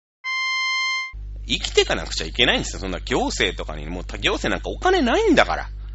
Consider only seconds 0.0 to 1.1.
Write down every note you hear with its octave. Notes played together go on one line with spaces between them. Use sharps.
C6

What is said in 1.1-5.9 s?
生きていかなくちゃいけないんですよ。そんな行政とかに、もう行政なんかお金ないんだから。